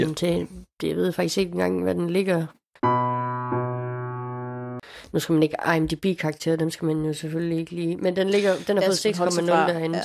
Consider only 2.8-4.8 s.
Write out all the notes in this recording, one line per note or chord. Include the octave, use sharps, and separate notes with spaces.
B2 B5
B2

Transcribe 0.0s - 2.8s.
den til? Det ved jeg faktisk ikke engang, hvad den ligger.